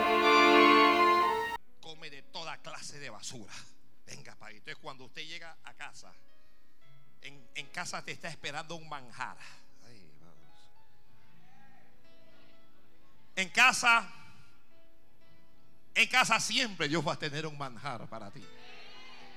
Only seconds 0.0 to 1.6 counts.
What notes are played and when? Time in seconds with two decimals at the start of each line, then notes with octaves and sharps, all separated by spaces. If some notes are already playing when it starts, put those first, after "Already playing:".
Already playing: A3 D4 F4
0.23 D6
0.57 C#6
0.91 C6
1.25 A4 A#5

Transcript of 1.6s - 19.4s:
come de toda clase de basura. Venga, para Entonces, cuando usted llega a casa, en, casa te está esperando un manjar. En casa, en casa siempre Dios va a tener un manjar para ti.